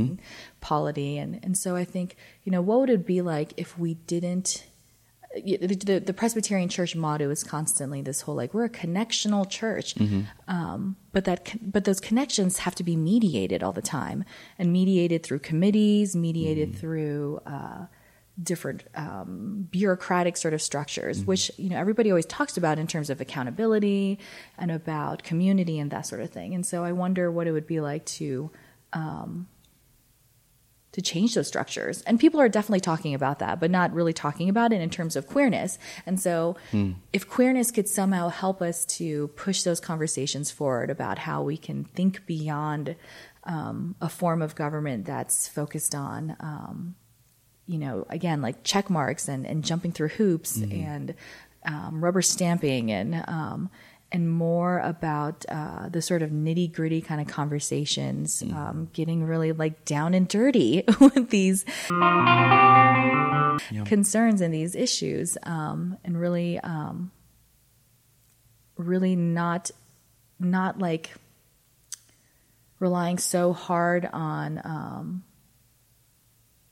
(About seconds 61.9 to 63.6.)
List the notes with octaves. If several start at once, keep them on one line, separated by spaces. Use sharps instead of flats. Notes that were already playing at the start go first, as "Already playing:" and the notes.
Already playing: F3
D#4 F4
B2
F4
C4
G4
B2
C4
C4
D3
D3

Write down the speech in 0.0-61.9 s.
and polity. And, and so I think, you know, what would it be like if we didn't the, the, Presbyterian Church motto is constantly this whole like we're a connectional church, mm-hmm. um, but that but those connections have to be mediated all the time and mediated through committees, mediated mm-hmm. through uh, different um, bureaucratic sort of structures, mm-hmm. which you know everybody always talks about in terms of accountability and about community and that sort of thing. And so I wonder what it would be like to um, to change those structures. And people are definitely talking about that, but not really talking about it in terms of queerness. And so, hmm. if queerness could somehow help us to push those conversations forward about how we can think beyond um, a form of government that's focused on, um, you know, again, like check marks and, and jumping through hoops mm-hmm. and um, rubber stamping and um, and more about uh, the sort of nitty gritty kind of conversations, mm. um, getting really like down and dirty with these